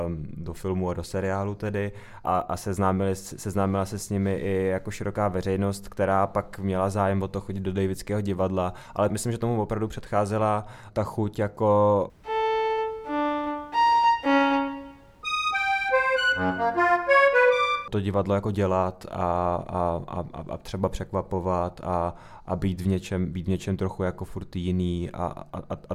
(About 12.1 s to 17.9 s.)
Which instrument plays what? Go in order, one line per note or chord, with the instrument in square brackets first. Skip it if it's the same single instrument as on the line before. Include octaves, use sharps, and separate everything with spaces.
[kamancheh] A4
D4
A#5
C#4 A#5
[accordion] D#6
G5
C5
F#6
F#2
A#3
F4
C#5
B4
D6